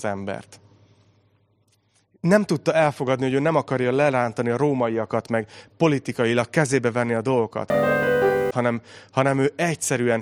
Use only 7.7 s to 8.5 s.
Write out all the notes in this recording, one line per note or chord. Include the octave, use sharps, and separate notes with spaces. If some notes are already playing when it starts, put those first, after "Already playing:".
Already playing: D3 G#3 B3 D5 D#5 F5
C5
B4
G4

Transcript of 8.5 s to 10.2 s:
hanem, hanem ő egyszerűen